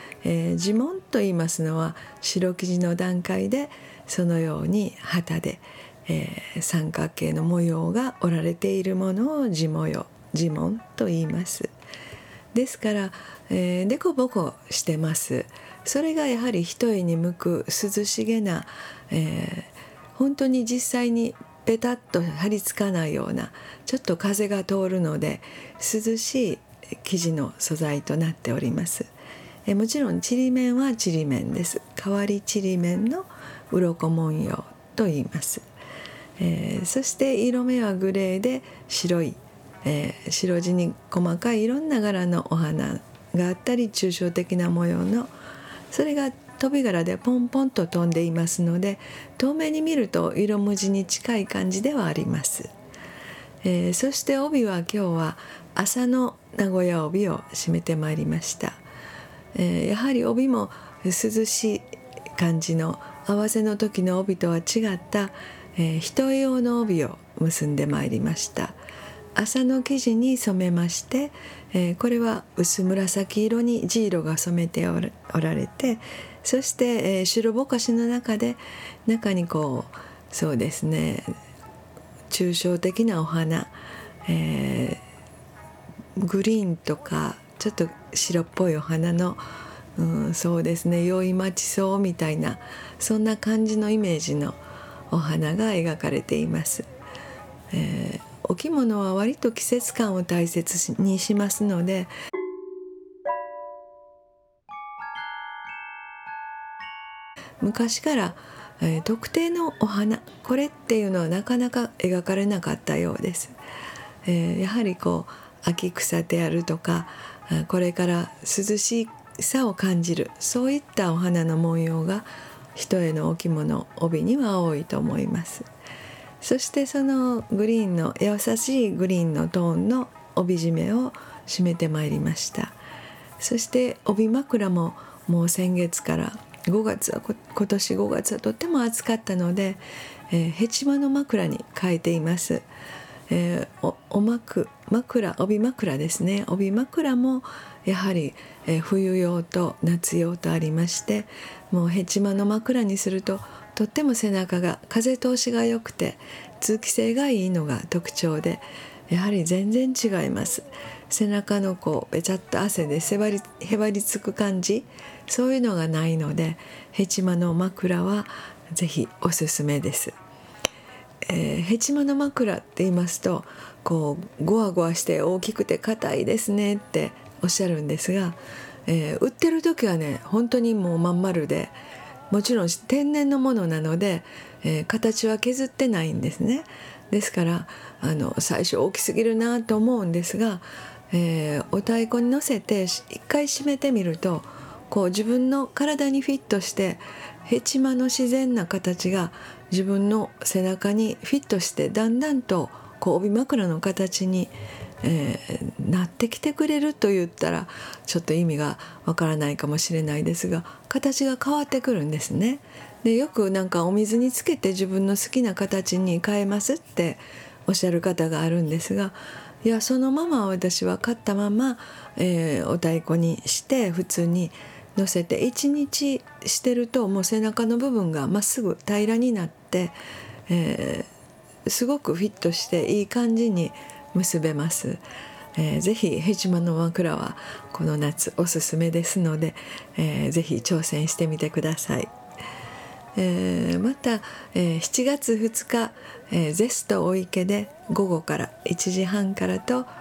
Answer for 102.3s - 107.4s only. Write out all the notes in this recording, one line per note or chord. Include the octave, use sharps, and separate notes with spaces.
D#4 F#4 G4
D5 F5 B5
G#5 D6 C#7
A5 A#5 F6 G#6
A#5 F#6 G#6 C7 G7
G6 C#7 E7
A5 F#6 G#6
C#6 A#6 C#7 F7 F#7